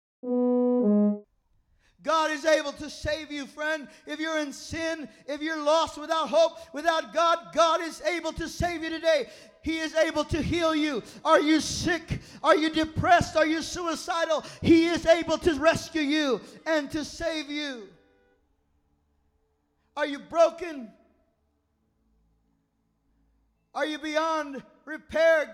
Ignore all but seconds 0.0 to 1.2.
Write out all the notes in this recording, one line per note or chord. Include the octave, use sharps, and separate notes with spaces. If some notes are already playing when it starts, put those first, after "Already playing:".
B3
G#3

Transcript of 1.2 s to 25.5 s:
God is able to save you, friend. If you're in sin, if you're lost without hope, without God, God is able to save you today. He is able to heal you. Are you sick? Are you depressed? Are you suicidal? He is able to rescue you and to save you. Are you broken? Are you beyond repair?